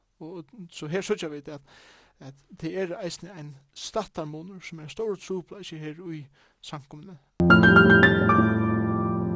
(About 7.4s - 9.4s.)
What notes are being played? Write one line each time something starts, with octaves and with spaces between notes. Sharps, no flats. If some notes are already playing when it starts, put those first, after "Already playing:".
Already playing: F2
A2 F6
G3 G6
F6
A2 G6
A2 A6
A2
D6
A2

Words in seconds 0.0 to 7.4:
Og så her sørger vi at, at det er eisne en stattarmoner som er stor tropla her i samkomne